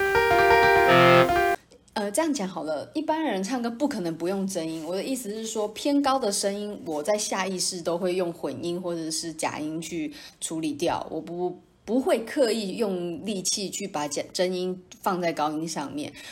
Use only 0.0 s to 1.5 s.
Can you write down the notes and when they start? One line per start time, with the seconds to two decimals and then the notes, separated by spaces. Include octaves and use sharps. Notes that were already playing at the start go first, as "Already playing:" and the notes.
Already playing: G4
0.15 A#4
0.31 F4
0.39 G4
0.50 A#4
0.63 G4
0.76 F4
0.87 C3 F3 C4
1.29 F4
1.36 G4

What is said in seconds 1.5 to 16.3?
呃，这样讲好了，一般人唱歌不可能不用真音。我的意思是说，偏高的声音，我在下意识都会用混音或者是假音去处理掉，我不不会刻意用力气去把假真音放在高音上面。